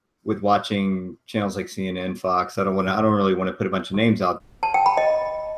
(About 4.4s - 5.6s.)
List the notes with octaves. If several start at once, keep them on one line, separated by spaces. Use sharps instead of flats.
A5
G5
B5
D#5